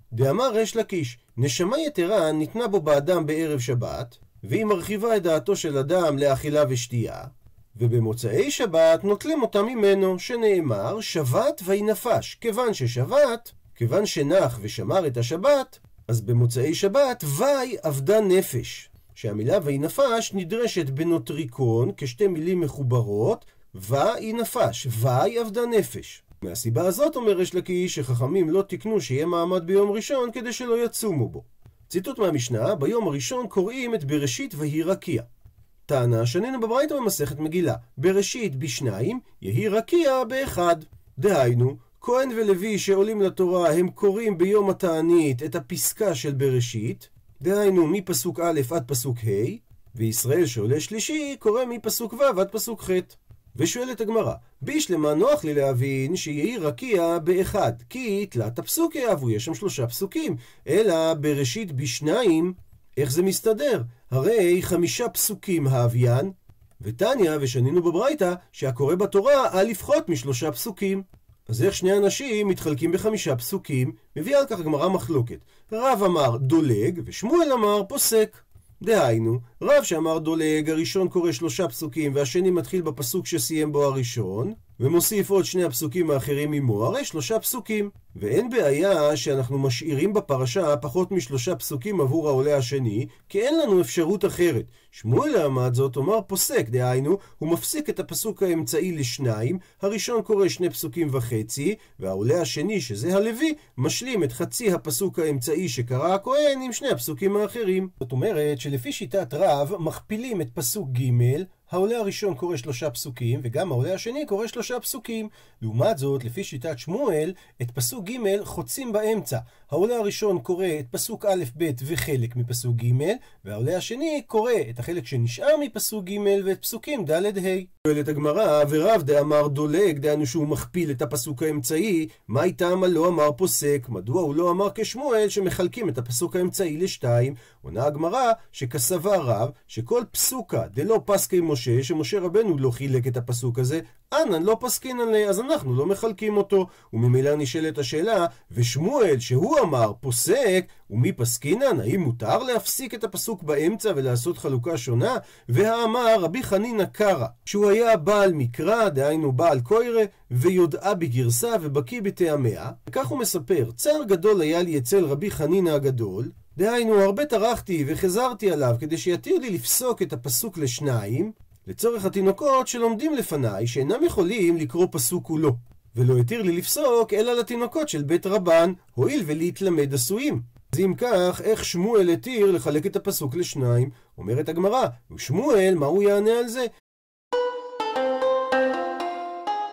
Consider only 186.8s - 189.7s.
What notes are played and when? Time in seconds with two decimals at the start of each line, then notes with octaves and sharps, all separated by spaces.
187.33 B4
187.80 A4
187.96 C4
188.22 C5
188.52 C4
188.73 F4
189.00 F4
189.47 G#4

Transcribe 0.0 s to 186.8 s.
דאמר ריש לקיש, נשמה יתרה ניתנה בו באדם בערב שבת, והיא מרחיבה את דעתו של אדם לאכילה ושתייה, ובמוצאי שבת נוטלים אותה ממנו, שנאמר שבת וינפש. כיוון ששבת, כיוון שנח ושמר את השבת, אז במוצאי שבת וי אבדה נפש. שהמילה וינפש נדרשת בנוטריקון כשתי מילים מחוברות, וינפש, וי אבדה נפש. מהסיבה הזאת אומר יש לקיש שחכמים לא תיקנו שיהיה מעמד ביום ראשון כדי שלא יצומו בו. ציטוט מהמשנה, ביום הראשון קוראים את בראשית ויהי רקיע. טענה שנינו בברייתא במסכת מגילה, בראשית בשניים, יהי רקיע באחד. דהיינו, כהן ולוי שעולים לתורה הם קוראים ביום התענית את הפסקה של בראשית, דהיינו מפסוק א' עד פסוק ה', וישראל שעולה שלישי קורא מפסוק ו' עד פסוק ח'. ושואלת הגמרא, בישלמה נוח לי להבין שיהי רקיע באחד, כי תלת הפסוק יאהבו, יש שם שלושה פסוקים, אלא בראשית בשניים, איך זה מסתדר? הרי חמישה פסוקים האביין, ותניא, ושנינו בברייתא, שהקורא בתורה על לפחות משלושה פסוקים. אז איך שני אנשים מתחלקים בחמישה פסוקים, מביאה על כך הגמרא מחלוקת. רב אמר דולג, ושמואל אמר פוסק. דהיינו, רב שאמר דולג, הראשון קורא שלושה פסוקים והשני מתחיל בפסוק שסיים בו הראשון, ומוסיף עוד שני הפסוקים האחרים עמו, הרי שלושה פסוקים. ואין בעיה שאנחנו משאירים בפרשה פחות משלושה פסוקים עבור העולה השני, כי אין לנו אפשרות אחרת. שמואל לעמד זאת אומר פוסק, דהיינו, הוא מפסיק את הפסוק האמצעי לשניים, הראשון קורא שני פסוקים וחצי, והעולה השני, שזה הלוי, משלים את חצי הפסוק האמצעי שקרא הכהן עם שני הפסוקים האחרים. זאת אומרת שלפי שיטת רב, מכפילים את פסוק ג' העולה הראשון קורא שלושה פסוקים, וגם העולה השני קורא שלושה פסוקים. לעומת זאת, לפי שיטת שמואל, את פסוק ג' חוצים באמצע. העולה הראשון קורא את פסוק א' ב' וחלק מפסוק ג', והעולה השני קורא את החלק שנשאר מפסוק ג' ואת פסוקים ד' ה'. שואלת הגמרא, ורב דאמר דולג, דהיינו שהוא מכפיל את הפסוק האמצעי, מה איתם לא אמר פוסק? מדוע הוא לא אמר כשמואל שמחלקים את הפסוק האמצעי לשתיים? עונה הגמרא שכסבה רב, שכל פסוקה דלא פסקי משה, שמשה רבנו לא חילק את הפסוק הזה, אנן לא פסקינן לי, אז אנחנו לא מחלקים אותו. וממילא נשאלת השאלה, ושמואל, שהוא אמר פוסק, ומי פסקינן? האם מותר להפסיק את הפסוק באמצע ולעשות חלוקה שונה? והאמר רבי חנינא קרא, שהוא היה בעל מקרא, דהיינו בעל קוירה, ויודעה בגרסה ובקיא בטעמיה. וכך הוא מספר, צער גדול היה לי אצל רבי חנינא הגדול, דהיינו, הרבה טרחתי וחזרתי עליו כדי שיתיר לי לפסוק את הפסוק לשניים, לצורך התינוקות שלומדים לפניי, שאינם יכולים לקרוא פסוק כולו. ולא התיר לי לפסוק אלא לתינוקות של בית רבן, הואיל ולהתלמד עשויים. אז אם כך, איך שמואל התיר לחלק את הפסוק לשניים? אומרת הגמרא, ושמואל, מה הוא יענה על זה?